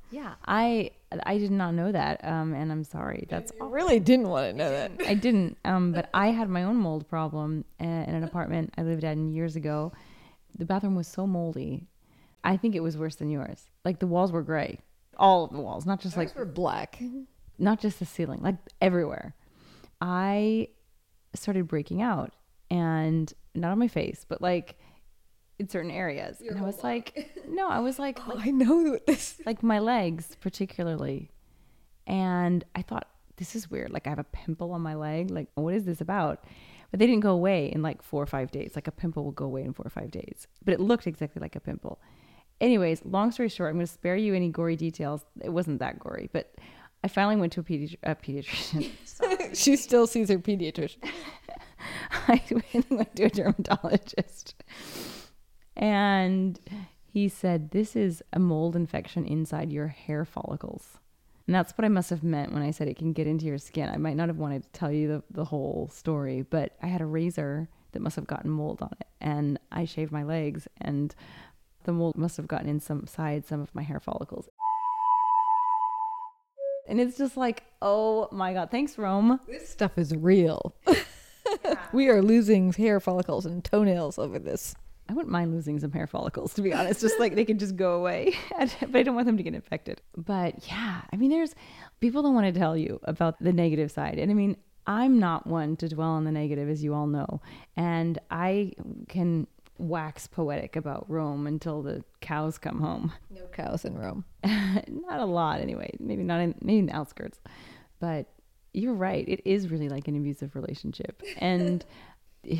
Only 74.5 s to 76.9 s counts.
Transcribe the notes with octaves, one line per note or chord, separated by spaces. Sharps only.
A5 B5
C#5